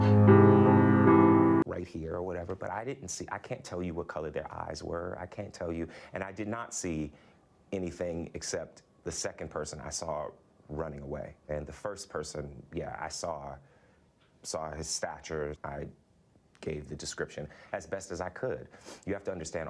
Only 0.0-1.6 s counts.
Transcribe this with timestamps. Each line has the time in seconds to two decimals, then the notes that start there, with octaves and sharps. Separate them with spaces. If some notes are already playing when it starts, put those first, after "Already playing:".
Already playing: F2 G#2
0.28 C3 E3
0.66 F2
1.05 C3 E3